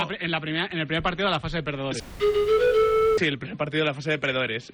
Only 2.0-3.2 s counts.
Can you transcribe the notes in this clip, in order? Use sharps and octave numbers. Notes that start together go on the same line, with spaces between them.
G#4
G#4
A4
B4
A4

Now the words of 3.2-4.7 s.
Sí, el primer partido de la fase de perdedores.